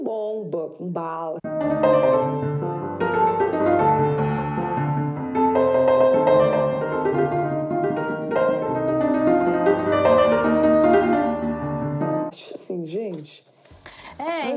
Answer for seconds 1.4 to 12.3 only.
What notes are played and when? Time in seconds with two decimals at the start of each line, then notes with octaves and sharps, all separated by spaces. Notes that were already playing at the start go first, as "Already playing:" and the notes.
1.44 D#3 D#4
1.61 D2 D4
1.70 D#4
1.83 D2 C5
1.93 D5
2.03 C3 C5
2.13 A4
2.22 D3
2.42 D3
2.62 F3
2.82 G2
3.00 F3 A#4
3.14 A4
3.20 G2
3.27 A4
3.40 F3 G4
3.53 D#4
3.60 G2
3.66 F4
3.79 D2 A4
3.99 D3
4.18 D2
4.38 D2
4.57 F3
4.77 D3
4.96 D3
5.16 F2
5.35 F2 A4
5.55 C3 C5
5.74 C3 C5
5.88 C5
5.94 C3
6.00 C5
6.14 D#3 A4
6.27 C5
6.33 D2
6.39 D5
6.53 D2 C5
6.72 D#3
6.81 A#4
6.92 F2 A4
7.05 G4
7.12 D3 F4
7.18 G4
7.31 D3 F4
7.44 D#4
7.51 D3
7.70 D#3 F4
7.83 G4
7.90 D#3
7.96 A#4
8.09 D#3
8.29 D#3 A#4
8.36 C5
8.49 D#3
8.62 A4
8.68 C2
8.75 D#4
8.88 C3 D#4
9.01 D4
9.07 C2
9.14 D#4
9.27 F3 F4
9.40 F4
9.46 F3
9.53 D#4
9.66 G2 G4
9.79 D#4
9.85 G2
9.92 D5
10.05 D#2 C5
10.18 D5
10.24 D#2
10.31 A#4
10.44 D#2 D#4
10.63 D#2 D#4
10.83 D#2 F4
10.93 G4
11.03 D#2 F4
11.12 D4
11.22 D#2
11.42 D#2
11.62 D3
11.81 D3
12.01 F3 D#4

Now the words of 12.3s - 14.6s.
tipo assim, gente. É,